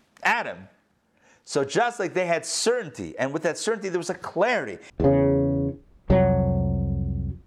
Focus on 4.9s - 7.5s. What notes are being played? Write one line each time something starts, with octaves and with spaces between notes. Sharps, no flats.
E2 C#3
C2 F2 F#3